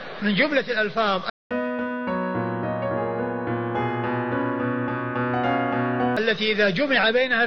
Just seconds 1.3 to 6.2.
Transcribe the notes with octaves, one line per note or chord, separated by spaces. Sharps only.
B3 D#5
B3
F#3 C#5
A#2
A#2 D#5
C#5
A#2
G#4
A#4
B3
A#2
B2 G#4
B2
C#4 B4
B2
B2
B2
F#5
C#4 F5
B2
B3 F#5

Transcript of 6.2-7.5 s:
التي إذا جمع بينها